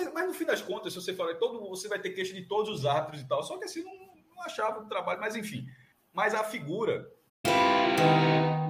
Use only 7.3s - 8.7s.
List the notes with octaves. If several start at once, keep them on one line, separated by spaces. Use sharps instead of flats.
E4 F4 G4 B4
D#3 B3 D#4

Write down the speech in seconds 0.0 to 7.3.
Mas no fim das contas, se você falar, todo, você vai ter queixa de todos os árbitros e tal. Só que assim, não, não achava o trabalho, mas enfim. Mas a figura,